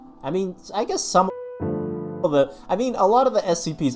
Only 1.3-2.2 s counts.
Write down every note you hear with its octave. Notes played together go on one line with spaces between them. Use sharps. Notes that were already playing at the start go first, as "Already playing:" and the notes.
Already playing: B4
G2 D3 F3 A3